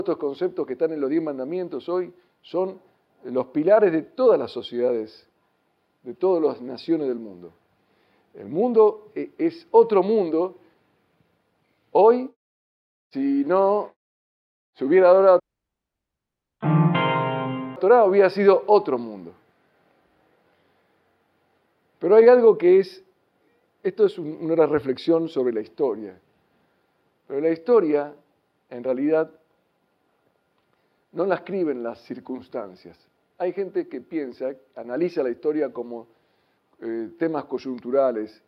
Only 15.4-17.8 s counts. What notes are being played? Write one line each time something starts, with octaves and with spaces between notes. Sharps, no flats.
D3 D#3 F3 A3
C3 G#4 A#4 C5 C6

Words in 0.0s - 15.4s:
estos conceptos que están en los diez mandamientos hoy son los pilares de todas las sociedades, de todas las naciones del mundo. El mundo e, es otro mundo. Hoy, si no se hubiera dado la